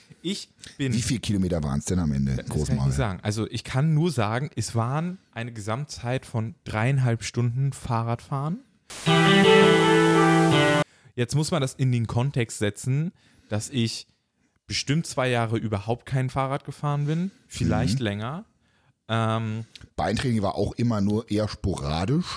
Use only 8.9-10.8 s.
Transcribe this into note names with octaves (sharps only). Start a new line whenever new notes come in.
E3 G4
G3
G3 A4
E3
A4
G4
D3 D4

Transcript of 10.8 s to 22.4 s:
Jetzt muss man das in den Kontext setzen, dass ich bestimmt zwei Jahre überhaupt kein Fahrrad gefahren bin, vielleicht länger. Ähm, Beintraining war auch immer nur eher sporadisch.